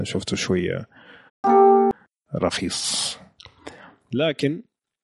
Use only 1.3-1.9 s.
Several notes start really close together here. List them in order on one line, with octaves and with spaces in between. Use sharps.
G4 A#3 A4